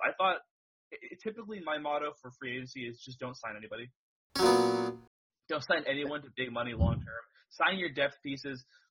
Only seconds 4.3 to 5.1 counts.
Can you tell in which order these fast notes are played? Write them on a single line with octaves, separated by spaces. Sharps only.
C#4 F#3 A#2 B3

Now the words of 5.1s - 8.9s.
Don't sign anyone to big money long term. Sign your depth pieces